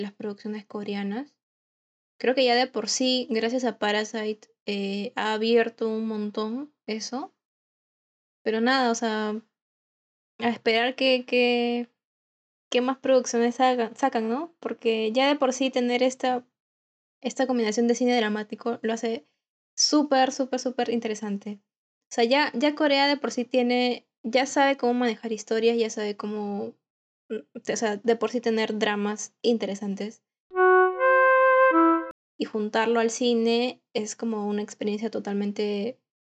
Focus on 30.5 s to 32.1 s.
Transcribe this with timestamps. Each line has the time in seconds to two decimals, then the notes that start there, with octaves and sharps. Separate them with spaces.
30.53 F#4
30.96 C5
31.72 E4